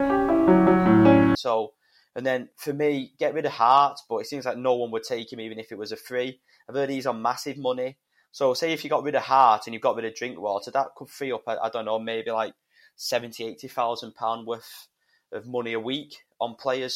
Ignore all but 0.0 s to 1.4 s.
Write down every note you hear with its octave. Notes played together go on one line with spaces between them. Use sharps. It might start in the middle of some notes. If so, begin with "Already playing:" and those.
Already playing: C#4
G4
E4
F#3
F#3
A2
C#4